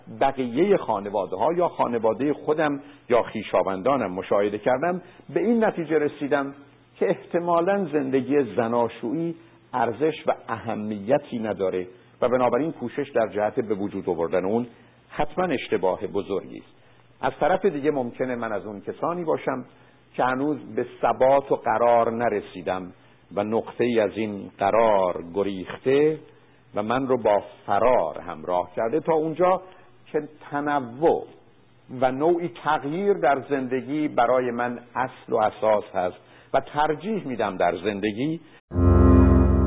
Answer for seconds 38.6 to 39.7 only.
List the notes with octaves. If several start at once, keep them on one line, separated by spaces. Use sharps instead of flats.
C2 F2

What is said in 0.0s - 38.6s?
بقیه خانواده ها یا خانواده خودم یا خیشاوندانم مشاهده کردم به این نتیجه رسیدم که احتمالا زندگی زناشویی ارزش و اهمیتی نداره و بنابراین کوشش در جهت به وجود آوردن اون حتما اشتباه بزرگی است. از طرف دیگه ممکنه من از اون کسانی باشم که هنوز به ثبات و قرار نرسیدم. و نقطه ای از این قرار گریخته و من رو با فرار همراه کرده تا اونجا که تنوع و نوعی تغییر در زندگی برای من اصل و اساس هست و ترجیح میدم در زندگی